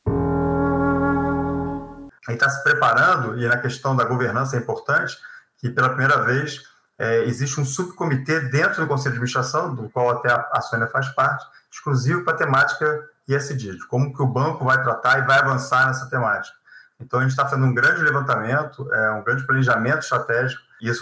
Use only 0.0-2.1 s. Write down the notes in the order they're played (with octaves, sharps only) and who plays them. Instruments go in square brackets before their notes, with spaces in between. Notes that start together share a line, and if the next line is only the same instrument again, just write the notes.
[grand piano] E1 [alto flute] C#4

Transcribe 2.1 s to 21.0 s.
está se preparando, e na questão da governança é importante, que pela primeira vez é, existe um subcomitê dentro do Conselho de Administração, do qual até a, a Sônia faz parte, exclusivo para a temática ISD, de como que o banco vai tratar e vai avançar nessa temática. Então, a gente está fazendo um grande levantamento, é, um grande planejamento estratégico, e isso